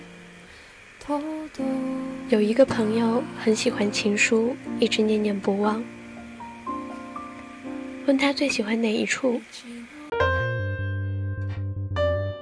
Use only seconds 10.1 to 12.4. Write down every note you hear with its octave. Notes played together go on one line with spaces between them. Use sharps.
A#4
F2 C5
A#2
G2
G2
G2
G2
G2
G2
F2 D5
G2